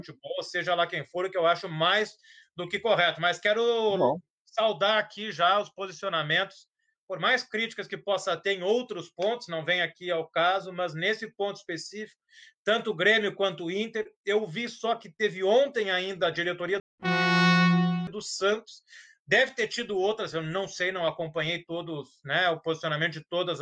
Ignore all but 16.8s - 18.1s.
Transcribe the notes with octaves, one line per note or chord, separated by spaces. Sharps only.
F3 F#4